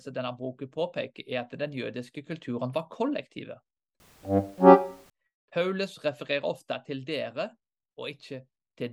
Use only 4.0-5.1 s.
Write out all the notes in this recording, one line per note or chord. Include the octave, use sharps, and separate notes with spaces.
G2
F#3 C#4 G4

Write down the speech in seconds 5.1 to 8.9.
Paulus refererer ofte til dere, og ikke til